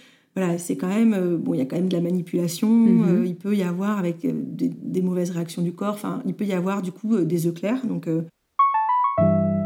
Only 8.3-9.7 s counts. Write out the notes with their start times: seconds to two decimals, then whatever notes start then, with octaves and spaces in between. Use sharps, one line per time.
8.59 C#6
8.74 A5
8.89 B5
9.04 C#6
9.18 G2 E3 G3 E5